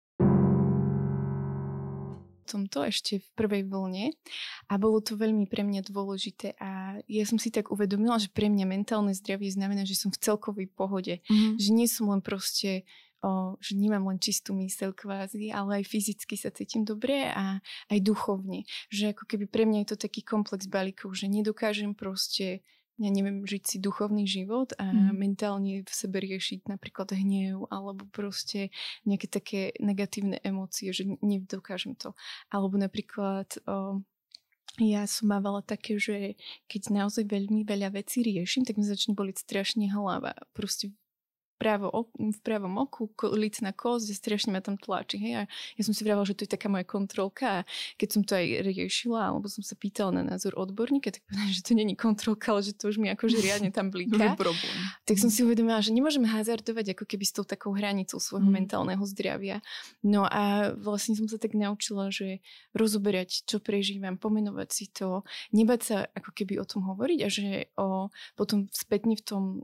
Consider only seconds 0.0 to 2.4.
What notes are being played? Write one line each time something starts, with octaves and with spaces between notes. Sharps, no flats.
C#2 F#2 G3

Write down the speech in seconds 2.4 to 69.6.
tomto ešte v prvej vlne a bolo to veľmi pre mňa dôležité a ja som si tak uvedomila, že pre mňa mentálne zdravie znamená, že som v celkovej pohode, mm-hmm. že nie som len proste o, že nemám len čistú myseľ kvázi, ale aj fyzicky sa cítim dobre a aj duchovne. Že ako keby pre mňa je to taký komplex balíkov, že nedokážem proste ja neviem, žiť si duchovný život a mm. mentálne v sebe riešiť napríklad hnev alebo proste nejaké také negatívne emócie, že nedokážem to. Alebo napríklad o, ja som mávala také, že keď naozaj veľmi veľa vecí riešim, tak mi začne boliť strašne hlava. Proste právo, v pravom oku, licná kosť, strašne ma tam tlačí. Hej? A ja som si vravila, že to je taká moja kontrolka a keď som to aj riešila, alebo som sa pýtala na názor odborníka, tak povedala, že to není kontrolka, ale že to už mi akože riadne tam blíka. problém. Tak som si uvedomila, že nemôžeme hazardovať ako keby s tou takou hranicou svojho mm. mentálneho zdravia. No a vlastne som sa tak naučila, že rozoberať, čo prežívam, pomenovať si to, nebať sa ako keby o tom hovoriť a že o, potom spätne v tom